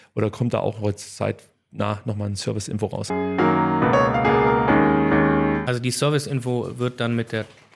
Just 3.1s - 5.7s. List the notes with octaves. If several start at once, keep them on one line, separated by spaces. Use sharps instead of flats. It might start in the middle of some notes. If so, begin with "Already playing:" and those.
Already playing: F#2 G#4
F#2 D#3 F#3 A#3 A#4
C#2 B2 A#3 B4
C#5
F5
C#2 B2 A#3 G#4
A#4
D#2 D#3 G#3 C#4
D#2 D#3 G#3 C#4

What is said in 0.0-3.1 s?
Oder kommt da auch heute Zeit nochmal ein Serviceinfo raus?